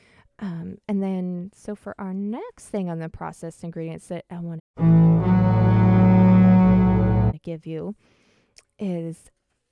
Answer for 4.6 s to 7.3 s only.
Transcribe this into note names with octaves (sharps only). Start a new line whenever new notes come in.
A1 A2 E3
F#3
B1 A2